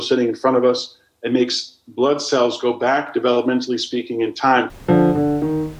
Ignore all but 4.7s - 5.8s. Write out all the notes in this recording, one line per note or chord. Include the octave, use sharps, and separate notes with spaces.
D3 F3
D3
D#3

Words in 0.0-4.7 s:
sitting in front of us and makes blood cells go back, developmentally speaking, in time